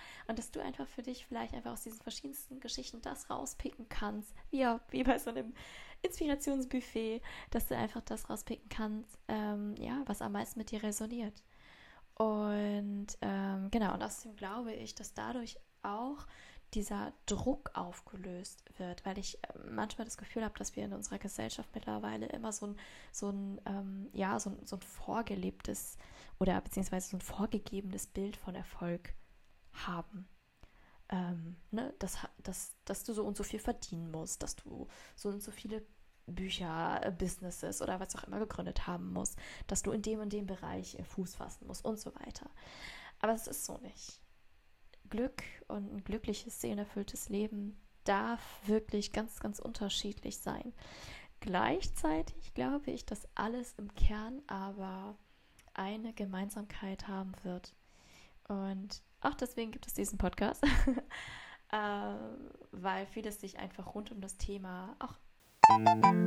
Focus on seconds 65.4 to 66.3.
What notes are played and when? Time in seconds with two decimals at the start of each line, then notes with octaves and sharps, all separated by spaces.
65.64 A5
65.69 A2 G5 B5
65.86 F5 A5
66.03 F3 A3 G5 B5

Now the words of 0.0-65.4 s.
Und dass du einfach für dich vielleicht einfach aus diesen verschiedensten Geschichten das rauspicken kannst, wie, wie bei so einem Inspirationsbuffet, dass du einfach das rauspicken kannst, ähm, ja, was am meisten mit dir resoniert. Und ähm, genau, und außerdem glaube ich, dass dadurch auch dieser Druck aufgelöst wird, weil ich äh, manchmal das Gefühl habe, dass wir in unserer Gesellschaft mittlerweile immer so ein, so ein, ähm, ja, so ein, so ein vorgelebtes oder beziehungsweise so ein vorgegebenes Bild von Erfolg haben. Ähm, ne? dass, dass, dass du so und so viel verdienen musst, dass du so und so viele Bücher, äh, Businesses oder was auch immer gegründet haben muss, dass du in dem und dem Bereich äh, Fuß fassen musst und so weiter. Aber es ist so nicht. Glück und ein glückliches, seelerfülltes Leben darf wirklich ganz, ganz unterschiedlich sein. Gleichzeitig glaube ich, dass alles im Kern aber eine Gemeinsamkeit haben wird. Und auch deswegen gibt es diesen Podcast, äh, weil vieles sich einfach rund um das Thema auch